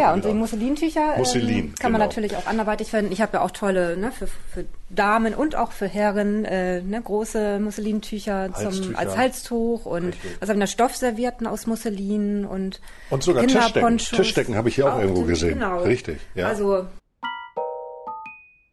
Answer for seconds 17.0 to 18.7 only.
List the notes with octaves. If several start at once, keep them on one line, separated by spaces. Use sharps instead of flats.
A#5 B5 D6 F6 B6 F#7
A#4 B4 C#5 D#5 G5 A#5
A5 D#6
D#7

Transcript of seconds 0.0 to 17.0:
Ja, und die Musselintücher Musselin, ähm, kann genau. man natürlich auch anderweitig verwenden. Ich habe ja auch tolle, ne, für, für Damen und auch für Herren, äh, ne, große Musselintücher zum, als Halstuch und Richtig. was haben wir Stoffservierten aus Musselin und Und sogar Tischdecken. Tischdecken habe ich hier auch, auch irgendwo gesehen. Genau. Richtig, ja. Also